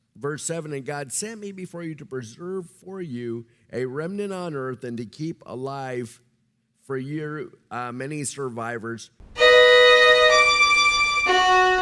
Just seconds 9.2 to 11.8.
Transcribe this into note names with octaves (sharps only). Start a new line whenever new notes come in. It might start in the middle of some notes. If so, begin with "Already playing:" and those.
B4 D#5
D6
F#4